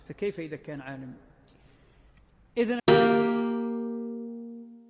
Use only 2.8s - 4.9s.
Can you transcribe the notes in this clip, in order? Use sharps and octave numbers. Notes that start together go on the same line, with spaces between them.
A#3 G4